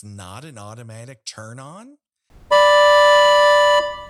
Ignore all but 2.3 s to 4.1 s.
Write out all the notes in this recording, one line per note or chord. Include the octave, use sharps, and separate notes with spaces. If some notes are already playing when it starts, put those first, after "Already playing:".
D5 B5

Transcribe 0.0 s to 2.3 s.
not an automatic turn on.